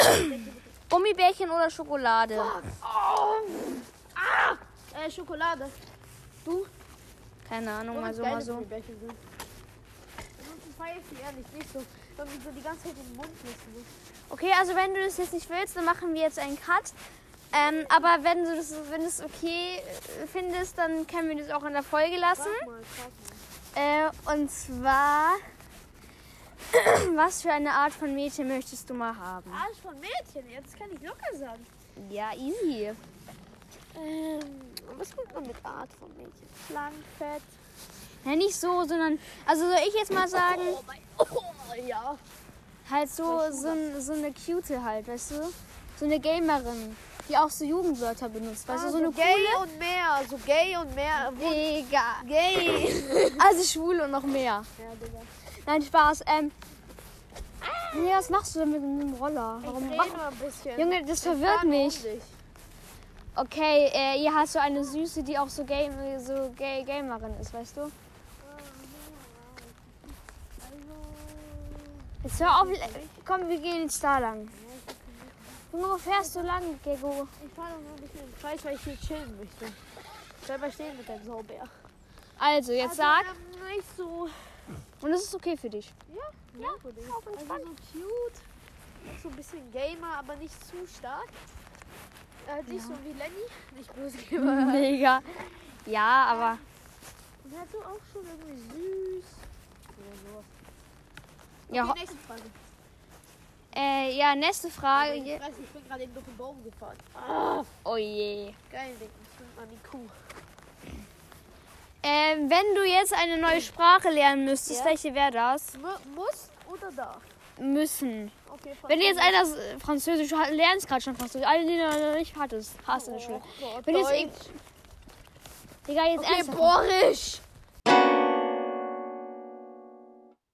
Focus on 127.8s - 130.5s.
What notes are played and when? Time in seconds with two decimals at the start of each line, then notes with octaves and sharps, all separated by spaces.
127.86 A#3 B3 C#4 D4 F#4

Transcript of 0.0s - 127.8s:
Gummibärchen oder Schokolade? Oh. Ah! Äh, Schokolade. Du? Keine Ahnung, Nur mal so, mal so. Gummibärchen sind. Ansonsten feier ich die ehrlich nicht so. Wenn man so die ganze Zeit in den Mund muss. Okay, also wenn du das jetzt nicht willst, dann machen wir jetzt einen Cut. Ähm, aber wenn du das, wenn es okay äh, findest, dann können wir das auch in der Folge lassen. Mal. Äh, und zwar, was für eine Art von Mädchen möchtest du mal haben? Arsch von Mädchen, jetzt kann ich locker sagen. Ja, easy. Ähm, was kommt man mit Art von Mädchen? Lang, fett. Ja, nicht so, sondern, also soll ich jetzt mal sagen, Oh mein, oh, ja. halt so, so, so eine Cute halt, weißt du? So eine Gamerin, die auch so Jugendwörter benutzt, weißt du? So eine gay coole. und mehr, so gay und mehr. Digga. Gay. Also schwul und noch mehr. Ja, Digga. Nein, Spaß. Ähm. Nee, was machst du denn mit dem Roller? Warum ich mach... nur ein bisschen. Junge, das Ich verwirrt mich. dich. Okay, äh, ihr hast so eine Süße, die auch so, Game, so Gay Gamerin ist, weißt du? Jetzt hör auf. Komm, wir gehen jetzt da lang. Junge, fährst du lang, Gego? Ich fahre noch ein bisschen im Kreis, weil ich hier chillen möchte. Bleib mal stehen mit deinem Saubär. Also, jetzt sag. Ähm, nicht so. Und das ist okay für dich. Ja, ja, also so cute. Auch so ein bisschen Gamer, aber nicht zu stark. Äh, nicht so wie Lenny. Nicht böse gemeint. Mega. Ja, aber. Und er hat so auch schon irgendwie süß. Oder sowas. Ja, Okay, ho- nächste Frage. Äh, ja nächste Frage. ich, weiß, ich bin gerade eben durch den Baum gefahren. Ah, Oh je. geil. Ich bin an die Kuh. Ähm, wenn du jetzt eine neue Sprache lernen müsstest, Ja. welche wäre das? Mu muss oder darf? Müssen. Okay, Wenn du jetzt einer äh, Französisch lernst gerade schon Französisch, alle die du noch nicht hattest, hast du in der Schule. Oh, Wenn jetzt, Deutsch. Digga, jetzt Okay, ernsthaft. Borisch.